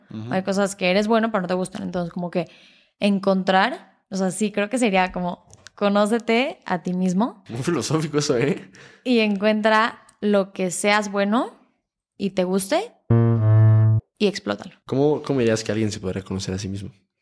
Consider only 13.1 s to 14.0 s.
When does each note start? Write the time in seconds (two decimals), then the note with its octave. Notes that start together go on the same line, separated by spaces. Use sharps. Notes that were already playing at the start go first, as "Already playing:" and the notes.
Already playing: A#2
13.39 A2